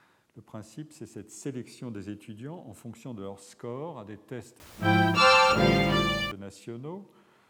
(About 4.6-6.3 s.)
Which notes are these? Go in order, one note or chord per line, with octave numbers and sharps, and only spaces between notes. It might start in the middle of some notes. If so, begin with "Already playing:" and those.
G#2 F3 E4 G5
C5 G5 A5 D6 E6 F6
A1 D3 F3 G3 F5
D5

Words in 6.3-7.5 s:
nationaux,